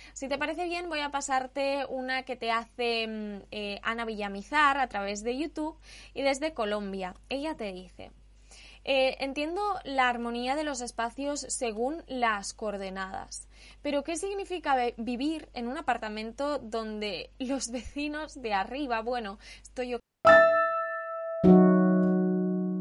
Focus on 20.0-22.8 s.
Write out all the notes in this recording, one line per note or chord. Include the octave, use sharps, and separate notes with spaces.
E5 E6 A6
F#3 D#4 F#4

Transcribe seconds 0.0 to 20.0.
Si te parece bien, voy a pasarte una que te hace mm, eh, Ana Villamizar a través de YouTube y desde Colombia. Ella te dice. Eh, entiendo la armonía de los espacios según las coordenadas, pero ¿qué significa vivir en un apartamento donde los vecinos de arriba, bueno, esto yo